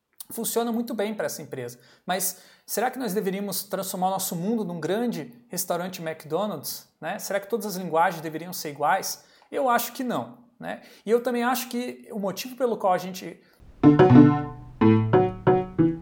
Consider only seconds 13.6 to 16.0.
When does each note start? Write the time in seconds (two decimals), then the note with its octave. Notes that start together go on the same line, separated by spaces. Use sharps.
13.84 D3
13.99 F#3
14.10 B2
14.15 D3
14.81 A2
15.13 F#3
15.47 F#3
15.79 E3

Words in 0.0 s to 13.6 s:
funciona muito bem para essa empresa. Mas será que nós deveríamos transformar o nosso mundo num grande restaurante McDonald's? Né? Será que todas as linguagens deveriam ser iguais? Eu acho que não. Né? E eu também acho que o motivo pelo qual a gente